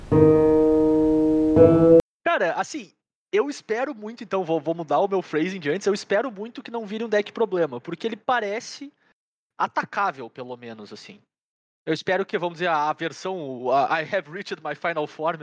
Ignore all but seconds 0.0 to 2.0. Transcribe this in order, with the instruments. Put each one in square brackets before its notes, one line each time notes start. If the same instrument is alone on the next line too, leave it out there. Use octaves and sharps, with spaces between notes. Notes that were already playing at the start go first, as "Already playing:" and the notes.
[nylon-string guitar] D#3
E3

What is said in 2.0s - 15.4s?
Cara, assim, eu espero muito, então, vou, vou mudar o meu phrasing de antes, eu espero muito que não vire um deck problema, porque ele parece atacável, pelo menos, assim. Eu espero que, vamos dizer, a, a versão a I have reached my final form